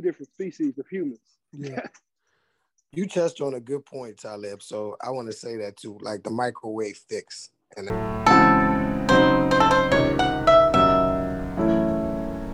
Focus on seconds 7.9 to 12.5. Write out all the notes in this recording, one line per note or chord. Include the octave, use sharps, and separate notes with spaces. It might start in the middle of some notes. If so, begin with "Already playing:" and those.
Already playing: A2 F#3 A3
C#3 E3 G#3 C4 F#4 A4
C#3 F#3 C4 D#4 C5
C5
A4
C5
C#2 C3 D#3 C#5
F#5
E5
D#2 C#3 F#3 E5
F#2 E3 A3 C#4 E4